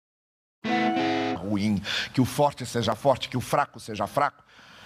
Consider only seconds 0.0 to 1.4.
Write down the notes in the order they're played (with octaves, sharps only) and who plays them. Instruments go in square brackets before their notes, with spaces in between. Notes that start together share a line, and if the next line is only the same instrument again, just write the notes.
[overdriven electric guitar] A3 B3 [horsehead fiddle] E4 F#5
[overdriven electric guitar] C4 G#4